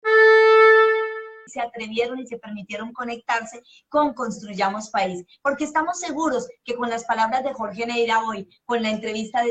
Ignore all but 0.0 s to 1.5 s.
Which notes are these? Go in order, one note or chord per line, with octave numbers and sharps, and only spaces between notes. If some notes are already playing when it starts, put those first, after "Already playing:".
A4